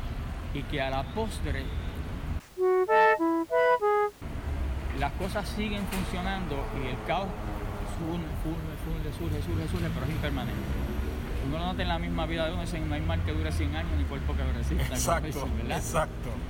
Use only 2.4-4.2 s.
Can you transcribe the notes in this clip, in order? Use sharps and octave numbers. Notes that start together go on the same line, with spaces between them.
F#4
A4 D#5 A5
E4
B4 E5 B5
G#4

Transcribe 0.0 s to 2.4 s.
y que a la postre